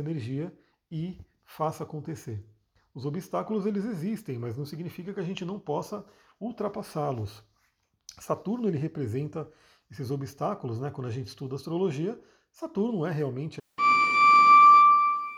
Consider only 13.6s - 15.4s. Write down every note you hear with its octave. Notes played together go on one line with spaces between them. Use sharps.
D6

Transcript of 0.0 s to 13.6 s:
energia e faça acontecer. Os obstáculos eles existem, mas não significa que a gente não possa ultrapassá-los. Saturno ele representa esses obstáculos, né? Quando a gente estuda astrologia, Saturno é realmente